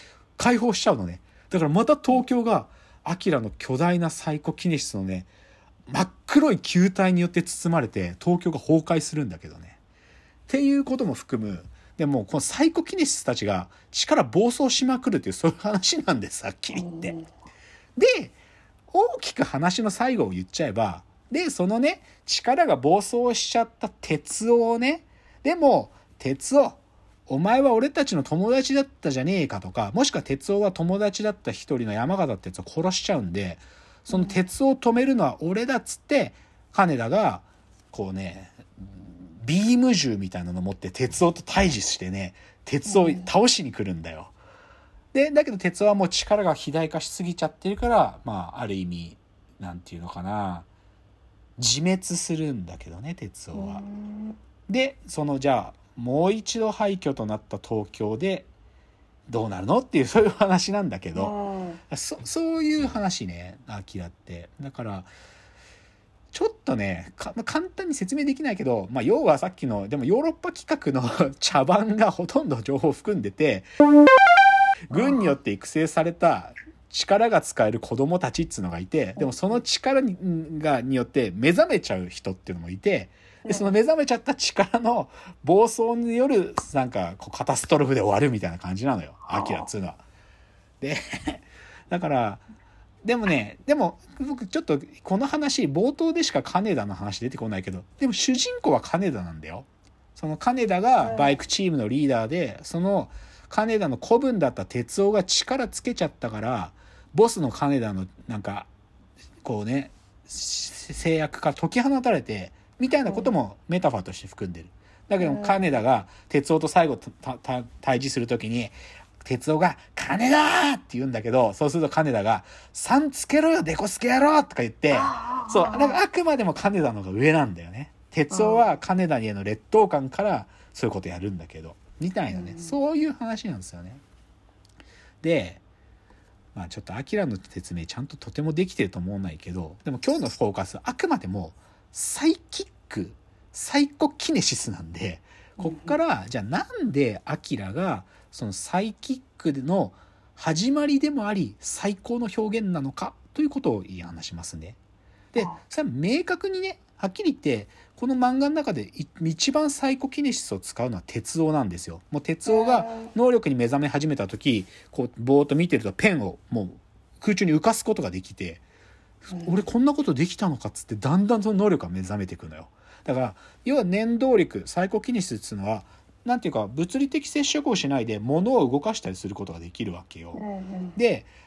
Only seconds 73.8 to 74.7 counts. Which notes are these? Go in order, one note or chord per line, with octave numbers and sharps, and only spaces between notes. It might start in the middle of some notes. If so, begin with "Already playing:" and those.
Already playing: D4
C5
G5
F5
G5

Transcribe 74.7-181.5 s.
軍によって育成された力が使える子供たちっつうのがいて、でもその力にがによって目覚めちゃう人っていうのもいて、で、その目覚めちゃった力の暴走による、なんか、こう、カタストロフで終わるみたいな感じなのよ。アキラっつうのは。で、だから、でもね、でも、僕ちょっと、この話、冒頭でしか金田の話出てこないけど、でも主人公は金田なんだよ。その金田がバイクチームのリーダーで、その金田の子分だった哲夫が力つけちゃったから、ボスの金田の、なんか、こうね、制約から解き放たれて、みたいなこともメタファーとして含んでる。だけど、金田が哲夫と最後対峙するときに、哲夫が、金田って言うんだけど、そうすると金田が、3つけろよ、デコスケ野郎とか言って、そう、だからあくまでも金田の方が上なんだよね。哲夫は金田への劣等感からそういうことやるんだけど、みたいなね、そういう話なんですよね。で、まあちょっとアキラの説明ちゃんととてもできてると思わないけど、でも今日のフォーカスはあくまでもサイキック、サイコキネシスなんで、こっから、じゃあなんでアキラがそのサイキックの始まりでもあり、最高の表現なのかということを話しますね。で、それは明確にね、はっきり言って、この漫画の中で一番サイコキネシスを使うのは鉄夫なんですよ。もう鉄夫が能力に目覚め始めた時、こう、ぼーっと見てるとペンをもう空中に浮かすことができて、俺こんなことできたのかっつってだんだんその能力が目覚めていくのよ。だから、要は念動力、サイコキネシスっていうのは、なんていうか、物理的接触をしないで物を動かしたりすることができるわけよ。で、